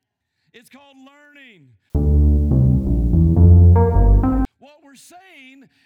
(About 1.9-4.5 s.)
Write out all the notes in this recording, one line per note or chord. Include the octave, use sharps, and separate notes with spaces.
D2
C2
A#1
E2
F2
A#3
G1
C4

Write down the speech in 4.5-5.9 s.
What we're saying